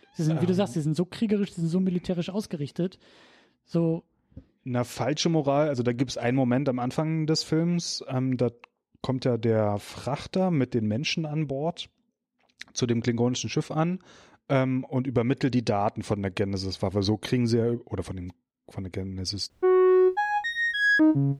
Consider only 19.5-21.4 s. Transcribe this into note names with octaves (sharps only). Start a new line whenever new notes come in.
F#4
G#5
A#6
G#6
D#4
C#3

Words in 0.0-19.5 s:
Sie sind, wie du Ähm. sagst, sie sind so kriegerisch, sie sind so militärisch ausgerichtet. So, Eine falsche Moral, also da gibt es einen Moment am Anfang des Films, ähm, da kommt ja der Frachter mit den Menschen an Bord zu dem klingonischen Schiff an ähm, und übermittelt die Daten von der Genesis-Waffe. So kriegen sie ja, oder von dem von der